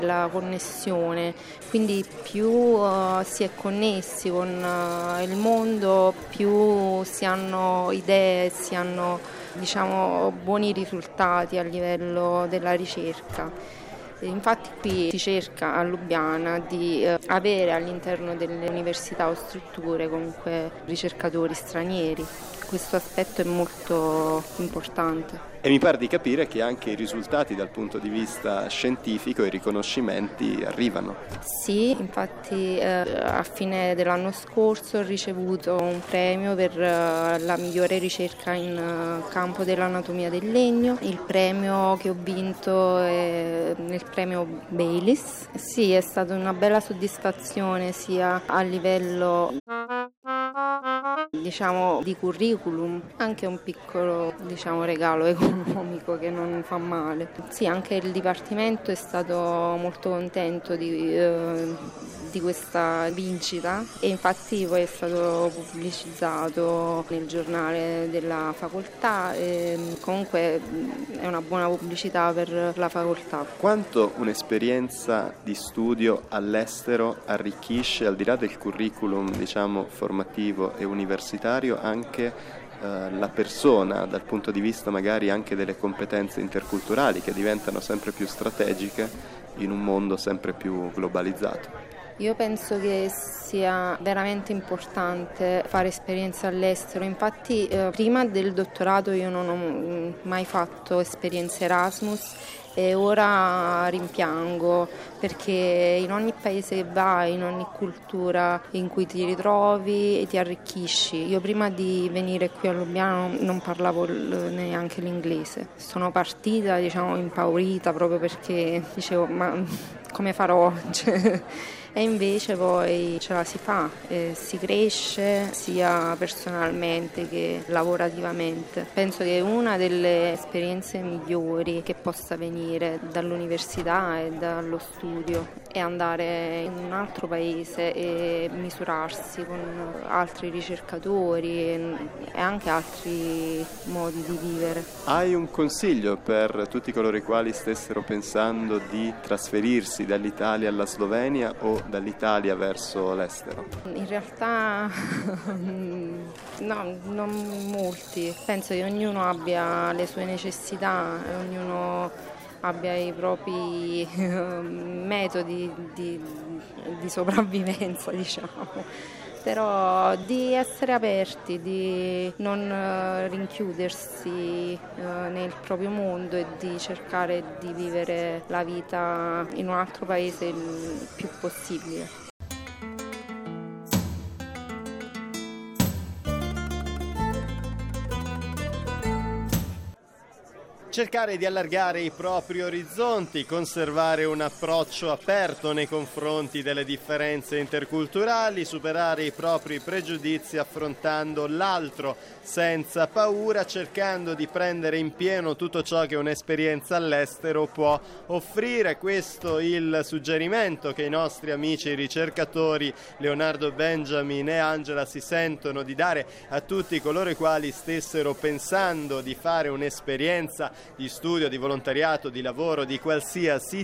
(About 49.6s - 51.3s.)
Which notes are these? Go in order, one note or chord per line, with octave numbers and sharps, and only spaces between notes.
A#3
B3
C4
C#4
C4
C#4
D#4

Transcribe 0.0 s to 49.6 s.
la connessione, quindi più uh, si è connessi con uh, il mondo, più si hanno idee, si hanno diciamo, buoni risultati a livello della ricerca. Infatti qui si cerca a Lubiana di eh, avere all'interno delle università o strutture comunque ricercatori stranieri. Questo aspetto è molto importante. E mi pare di capire che anche i risultati dal punto di vista scientifico, i riconoscimenti arrivano. Sì, infatti eh, a fine dell'anno scorso ho ricevuto un premio per eh, la migliore ricerca in uh, campo dell'anatomia del legno. Il premio che ho vinto è il premio Baylis. Sì, è stata una bella soddisfazione sia a livello